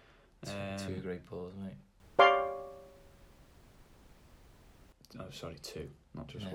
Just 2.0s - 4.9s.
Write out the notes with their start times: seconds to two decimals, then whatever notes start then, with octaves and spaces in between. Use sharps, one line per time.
2.19 G4 C#5 D5 F5 C6 D6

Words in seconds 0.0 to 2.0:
Um, two great balls, mate.